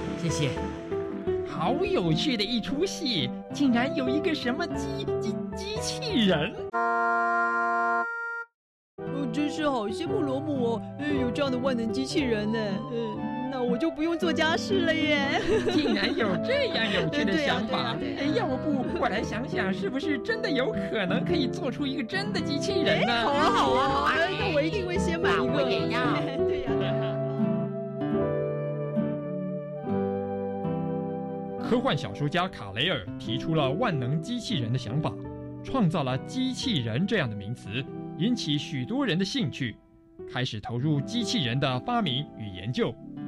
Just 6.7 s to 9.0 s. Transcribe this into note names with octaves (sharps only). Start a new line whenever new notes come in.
A#3 F4 A#4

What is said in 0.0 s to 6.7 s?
谢谢。好有趣的一出戏，竟然有一个什么机机机器人？